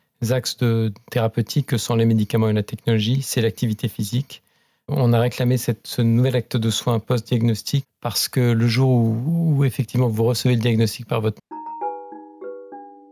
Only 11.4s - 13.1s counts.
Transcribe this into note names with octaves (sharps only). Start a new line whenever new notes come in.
D#4 A#5
A#5
G4 B4 G#5
D#4
G4 B4
D4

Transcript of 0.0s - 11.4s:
axes de thérapeutique que sont les médicaments et la technologie, c'est l'activité physique. On a réclamé ce nouvel acte de soins post-diagnostic parce que le jour où, effectivement vous recevez le diagnostic par votre